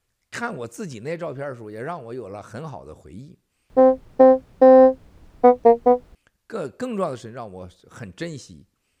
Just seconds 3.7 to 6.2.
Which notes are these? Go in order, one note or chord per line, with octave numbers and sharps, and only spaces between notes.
C4
C4
C4
B3
A#3
B3